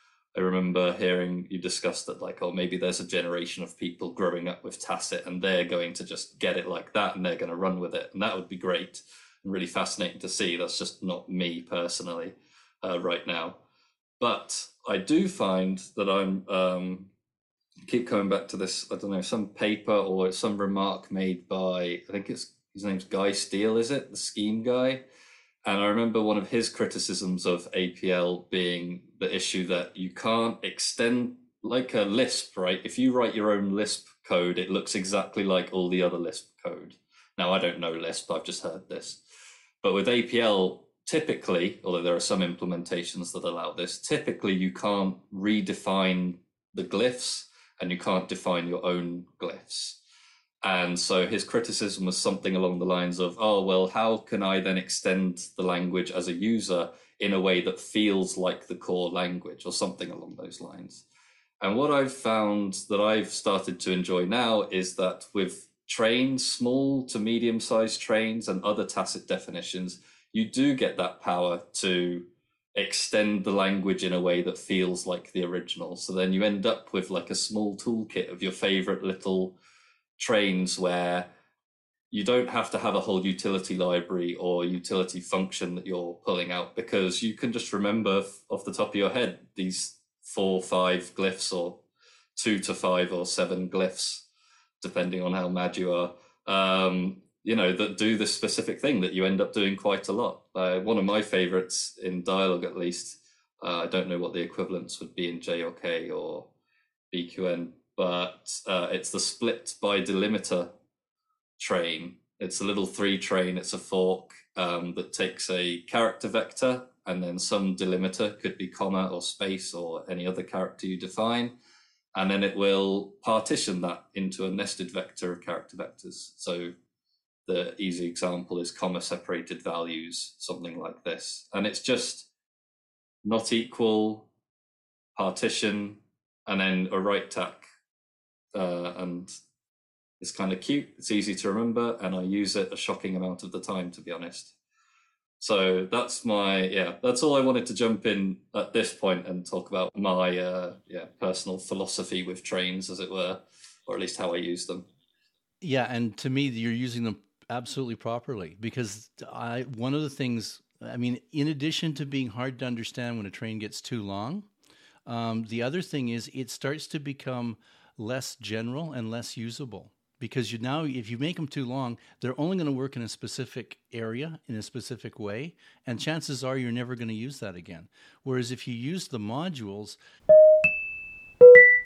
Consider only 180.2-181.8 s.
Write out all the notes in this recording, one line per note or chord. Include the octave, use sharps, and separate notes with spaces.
D#5
E7
B4
B6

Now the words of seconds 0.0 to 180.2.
I remember hearing you discuss that, like, oh, maybe there's a generation of people growing up with Tacit and they're going to just get it like that and they're going to run with it. And that would be great and really fascinating to see. That's just not me personally uh, right now. But I do find that I'm um, keep coming back to this. I don't know some paper or some remark made by I think it's his name's Guy Steele. Is it the scheme guy? And I remember one of his criticisms of APL being the issue that you can't extend like a Lisp, right? If you write your own Lisp code, it looks exactly like all the other Lisp code. Now, I don't know Lisp, I've just heard this. But with APL, typically, although there are some implementations that allow this, typically you can't redefine the glyphs and you can't define your own glyphs. And so his criticism was something along the lines of, oh, well, how can I then extend the language as a user in a way that feels like the core language or something along those lines? And what I've found that I've started to enjoy now is that with trains, small to medium sized trains and other tacit definitions, you do get that power to extend the language in a way that feels like the original. So then you end up with like a small toolkit of your favorite little trains where you don't have to have a whole utility library or utility function that you're pulling out because you can just remember off the top of your head these four, five glyphs or two to five or seven glyphs, depending on how mad you are. Um, you know, that do this specific thing that you end up doing quite a lot. Uh, one of my favorites in Dyalog, at least, uh, I don't know what the equivalents would be in J or K or BQN, but uh, it's the split by delimiter train. It's a little three train. It's a fork um, that takes a character vector and then some delimiter, could be comma or space or any other character you define. And then it will partition that into a nested vector of character vectors. So the easy example is comma separated values, something like this. And it's just not equal, partition, and then a right tack. Uh, and it's kind of cute. It's easy to remember, and I use it a shocking amount of the time, to be honest. So that's my yeah. That's all I wanted to jump in at this point and talk about my uh, yeah personal philosophy with trains, as it were, or at least how I use them. Yeah, and to me, you're using them absolutely properly because I one of the things I mean, in addition to being hard to understand when a train gets too long, um, the other thing is it starts to become less general and less usable because you now if you make them too long they're only going to work in a specific area in a specific way and chances are you're never going to use that again whereas if you use the modules